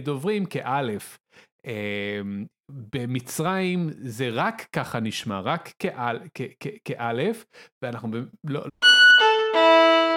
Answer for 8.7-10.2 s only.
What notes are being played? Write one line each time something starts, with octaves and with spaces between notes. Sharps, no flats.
F#6
A4
E4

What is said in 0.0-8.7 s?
דוברים כאלף. אה, במצרים זה רק ככה נשמע, רק כאל, כ, כ, כאלף, ואנחנו לא,